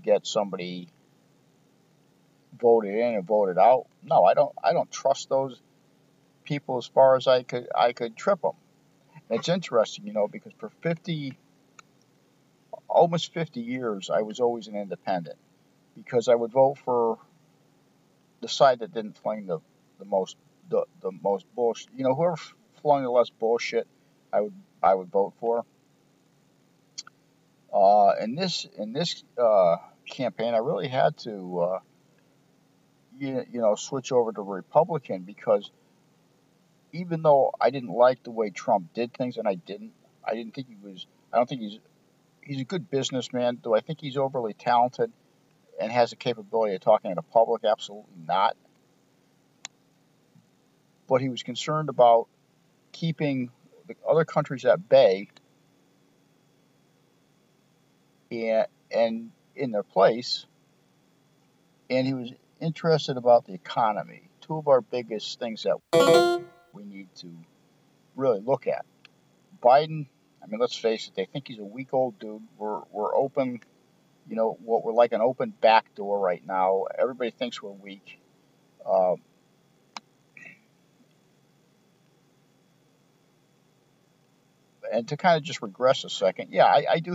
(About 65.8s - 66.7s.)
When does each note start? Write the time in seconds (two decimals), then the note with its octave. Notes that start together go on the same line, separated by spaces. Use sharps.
65.93 E3
66.00 C#4
66.07 E3
66.14 F4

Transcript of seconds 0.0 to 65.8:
get somebody voted in and voted out. No, I don't. I don't trust those people as far as I could. I could trip them. And it's interesting, you know, because for fifty, almost fifty years, I was always an independent because I would vote for the side that didn't fling the, the most the, the most bullshit. You know, whoever flung the less bullshit, I would I would vote for. Uh, in this in this uh, campaign, I really had to uh, you, you know switch over to Republican because even though I didn't like the way Trump did things, and I didn't, I didn't think he was. I don't think he's he's a good businessman. Do I think he's overly talented? and has the capability of talking to the public? Absolutely not. But he was concerned about keeping the other countries at bay and, and in their place. And he was interested about the economy. Two of our biggest things that